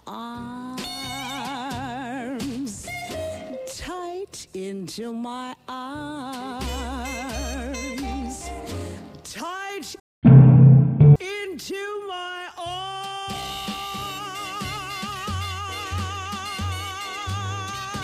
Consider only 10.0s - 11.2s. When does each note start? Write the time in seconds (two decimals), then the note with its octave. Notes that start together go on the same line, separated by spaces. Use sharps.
10.25 C3 E3 A3 D4
11.00 D3